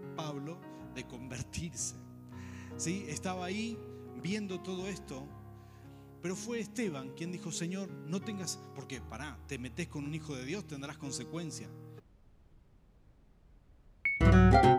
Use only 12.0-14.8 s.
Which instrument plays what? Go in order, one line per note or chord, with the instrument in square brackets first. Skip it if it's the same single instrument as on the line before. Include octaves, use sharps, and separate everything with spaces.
[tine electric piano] C#7
[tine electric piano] C2 G#2 [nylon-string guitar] E3 F#3
[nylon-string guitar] F#3
C4 G4 F5
[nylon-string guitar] C3 G5 [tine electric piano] F#4